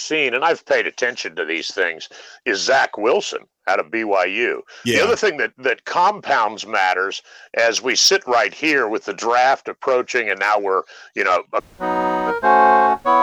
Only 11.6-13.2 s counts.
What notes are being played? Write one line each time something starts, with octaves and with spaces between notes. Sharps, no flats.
F#3 B3 D#4
A#4
A3 C#4 F#4 C5
B3 E4 C#5